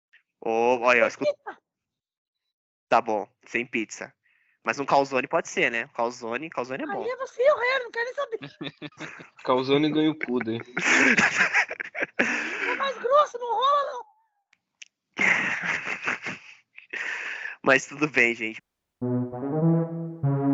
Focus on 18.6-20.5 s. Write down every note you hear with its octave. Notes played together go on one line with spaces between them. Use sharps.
B2
B2
C#3
D#3
E3
C#3